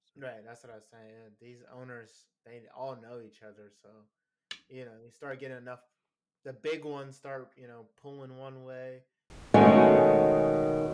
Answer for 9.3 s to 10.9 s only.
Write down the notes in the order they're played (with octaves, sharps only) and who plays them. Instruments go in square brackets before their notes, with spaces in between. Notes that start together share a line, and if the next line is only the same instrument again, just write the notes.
[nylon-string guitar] B2 D#3 G#3 A3 C#4 F#4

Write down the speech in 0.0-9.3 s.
So. Right, that's what I was saying. These owners, they all know each other, so you know, you start getting enough. The big ones start, you know, pulling one way,